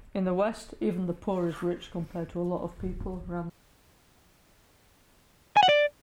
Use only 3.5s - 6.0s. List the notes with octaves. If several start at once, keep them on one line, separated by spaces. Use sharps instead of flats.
G#5
F#5
D5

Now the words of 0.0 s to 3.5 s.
in the West, even the poor is rich compared to a lot of people around